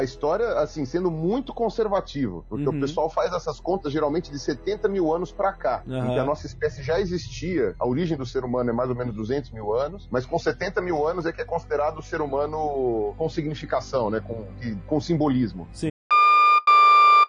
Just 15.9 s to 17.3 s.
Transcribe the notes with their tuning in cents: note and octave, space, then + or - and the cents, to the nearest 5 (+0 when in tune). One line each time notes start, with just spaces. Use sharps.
D6 +40
D6 +20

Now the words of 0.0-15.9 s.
história, assim, sendo muito conservativo. Porque Uhum. o pessoal faz essas contas geralmente de 70 mil anos pra cá. Em que a nossa espécie já existia. A origem do ser humano é mais ou menos 200 mil anos. Mas com 70 mil anos é que é considerado o ser humano com significação, né? Com, com simbolismo. Sim.